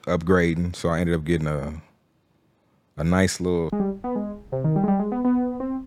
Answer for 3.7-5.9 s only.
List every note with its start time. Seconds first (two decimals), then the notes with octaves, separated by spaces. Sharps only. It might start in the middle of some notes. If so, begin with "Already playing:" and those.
3.72 G#3
3.80 G3
4.04 B3
4.16 G#3
4.52 C3
4.64 D#3
4.76 G3
4.83 G#3
4.88 G3
4.99 G#3
5.12 B3
5.24 B3
5.60 C4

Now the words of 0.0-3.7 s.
upgrading. So I ended up getting a a nice little